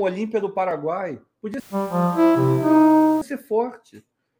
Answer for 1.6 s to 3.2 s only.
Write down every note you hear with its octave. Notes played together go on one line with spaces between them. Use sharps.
G3
F3
E4
C3
D#4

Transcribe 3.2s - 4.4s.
ser forte.